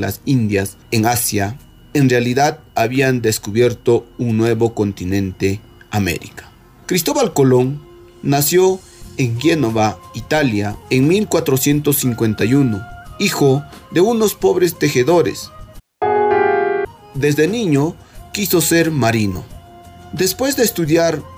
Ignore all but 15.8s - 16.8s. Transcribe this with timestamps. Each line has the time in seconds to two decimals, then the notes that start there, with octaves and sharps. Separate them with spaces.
16.02 B2 F#4 G#4
16.31 F4 G4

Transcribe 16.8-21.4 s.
Desde niño quiso ser marino. Después de estudiar